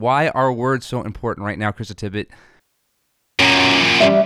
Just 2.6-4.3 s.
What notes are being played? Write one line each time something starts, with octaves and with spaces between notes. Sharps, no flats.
F#2 A#2 C#4
G3 E5